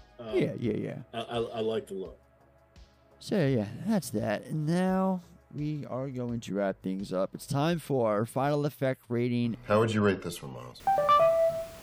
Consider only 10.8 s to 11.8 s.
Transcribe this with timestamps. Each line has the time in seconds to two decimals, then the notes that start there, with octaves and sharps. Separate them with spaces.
10.87 G5
10.98 D5
11.09 D6
11.20 E5